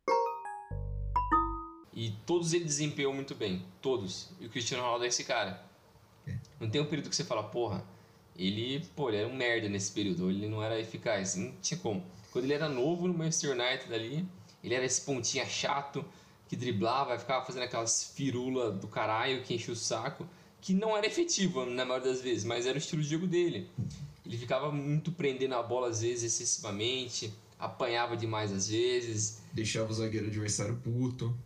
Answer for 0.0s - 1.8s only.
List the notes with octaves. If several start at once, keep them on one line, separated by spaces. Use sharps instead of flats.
G4 A#4 C5 A#5
D#6
G#5
G1
B5
E4 D#6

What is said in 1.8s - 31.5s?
E todos ele desempenhou muito bem, todos. E o Cristiano Ronaldo é esse cara. Não tem um período que você fala, porra, ele, pô, ele era um merda nesse período, ele não era eficaz, não tinha como. Quando ele era novo no Manchester United ali, ele era esse pontinha chato que driblava, ficava fazendo aquelas firulas do caralho que enchia o saco, que não era efetivo na maioria das vezes, mas era o estilo de jogo dele. Ele ficava muito prendendo a bola às vezes excessivamente, apanhava demais às vezes. Deixava o zagueiro adversário puto.